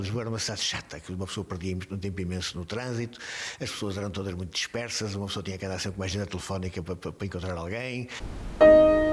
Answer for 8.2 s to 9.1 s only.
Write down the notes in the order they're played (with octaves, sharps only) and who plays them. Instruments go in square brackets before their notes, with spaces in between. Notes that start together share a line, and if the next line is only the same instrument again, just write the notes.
[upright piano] D#4 D#5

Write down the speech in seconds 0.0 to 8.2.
Lisboa era uma cidade chata, que uma pessoa perdia um tempo imenso no trânsito, as pessoas eram todas muito dispersas, uma pessoa tinha que andar sempre com uma agenda telefónica para, para, para, encontrar alguém.